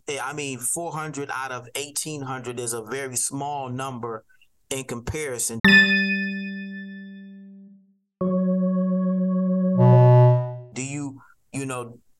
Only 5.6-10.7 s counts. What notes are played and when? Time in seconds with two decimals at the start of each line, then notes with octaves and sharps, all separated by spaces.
5.64 G3 A6 D#7
8.21 F#3 C#5
9.76 B2